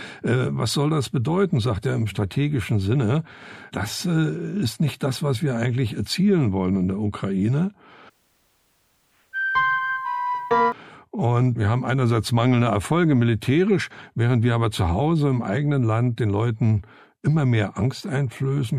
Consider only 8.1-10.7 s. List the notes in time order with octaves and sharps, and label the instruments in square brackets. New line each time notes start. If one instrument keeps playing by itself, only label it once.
[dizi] G6
[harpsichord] C6
[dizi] B5
[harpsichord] A#3 [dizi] B5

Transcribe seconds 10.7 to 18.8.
Und wir haben einerseits mangelnde Erfolge militärisch, während wir aber zu Hause im eigenen Land den Leuten immer mehr Angst einflößen.